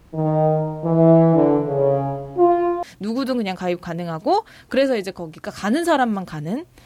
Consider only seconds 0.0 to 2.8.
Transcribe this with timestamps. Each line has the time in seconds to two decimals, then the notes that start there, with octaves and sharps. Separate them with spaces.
0.14 D#3
0.84 E3
1.35 D3
1.66 C#3
2.38 F4